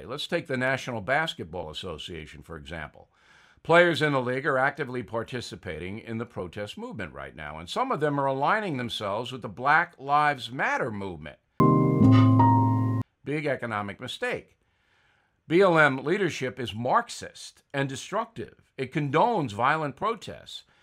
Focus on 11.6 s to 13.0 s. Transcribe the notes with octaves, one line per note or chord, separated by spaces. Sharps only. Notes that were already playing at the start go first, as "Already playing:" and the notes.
Already playing: C3 D#3 G3 A#3 C6
A2 A3 C4
A#5